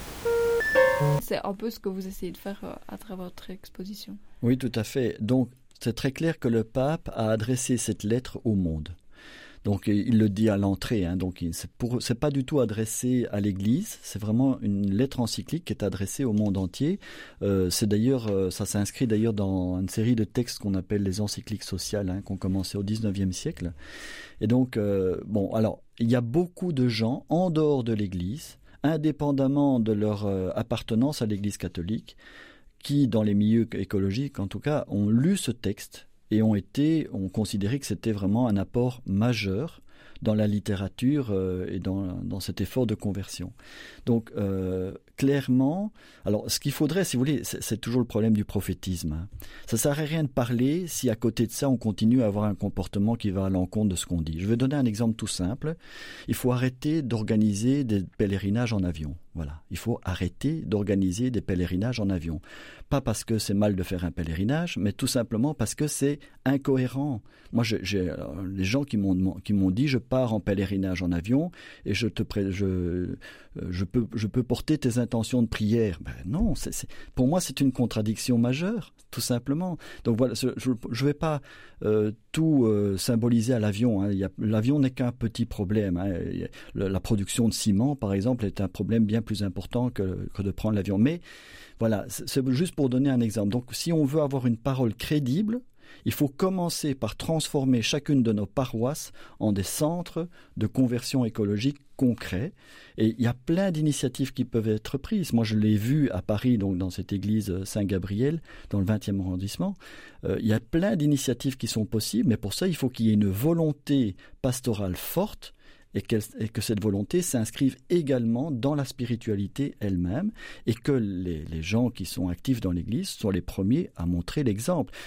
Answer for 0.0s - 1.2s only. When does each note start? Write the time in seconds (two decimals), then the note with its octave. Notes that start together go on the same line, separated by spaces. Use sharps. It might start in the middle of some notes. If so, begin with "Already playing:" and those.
0.25 A#4
0.60 A6
0.75 C5 C#5 A#5
1.00 D3